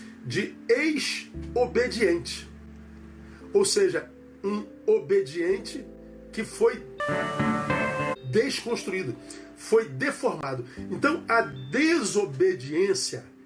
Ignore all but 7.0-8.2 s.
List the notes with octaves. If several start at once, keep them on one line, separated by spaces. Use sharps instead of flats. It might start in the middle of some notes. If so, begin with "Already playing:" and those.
Already playing: D5
D3 F#3 A3
D3 F#3 A3
D3 F#3 A3 C5
D3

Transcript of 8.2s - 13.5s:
desconstruído, foi deformado. Então a desobediência